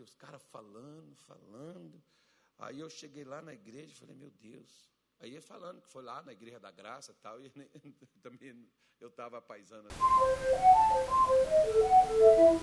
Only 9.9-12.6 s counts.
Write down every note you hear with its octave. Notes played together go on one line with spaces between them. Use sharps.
C6
C5
C5
F#5
A5
C5
C6
C5
D#5
A4
F#5
A4
E5
E4